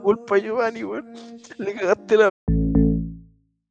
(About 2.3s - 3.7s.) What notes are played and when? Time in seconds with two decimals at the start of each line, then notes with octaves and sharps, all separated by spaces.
2.48 A1
2.75 A1